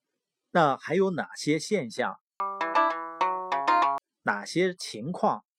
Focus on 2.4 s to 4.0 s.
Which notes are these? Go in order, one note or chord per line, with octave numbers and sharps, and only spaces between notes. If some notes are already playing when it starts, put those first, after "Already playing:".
Already playing: G3
E3
D4 E4
E3
F#3
C#3
D#4 F4
C#3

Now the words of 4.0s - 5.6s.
哪些情况？